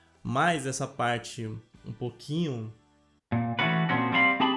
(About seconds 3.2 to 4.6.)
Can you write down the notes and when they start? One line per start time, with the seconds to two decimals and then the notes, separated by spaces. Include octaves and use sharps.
3.32 A#2
3.59 E3 F3 A3 C#4 F#4 B4
3.89 A#2 F3 C4 C#4 F#4
4.12 G3 C4 E4 F5 B5
4.40 C4 G4 G#4 A5 B5